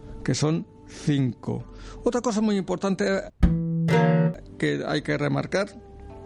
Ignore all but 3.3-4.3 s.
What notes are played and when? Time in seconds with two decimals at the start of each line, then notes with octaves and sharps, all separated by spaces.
3.43 E3
3.88 D3 F#3 A#3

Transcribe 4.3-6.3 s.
que hay que remarcar,